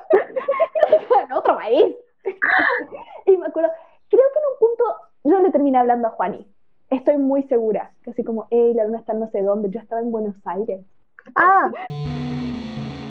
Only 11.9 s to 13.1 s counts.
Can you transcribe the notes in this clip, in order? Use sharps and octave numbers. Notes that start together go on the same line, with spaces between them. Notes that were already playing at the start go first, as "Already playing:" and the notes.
Already playing: D3
E2 B3
C#3
E2 A3
C#3
A3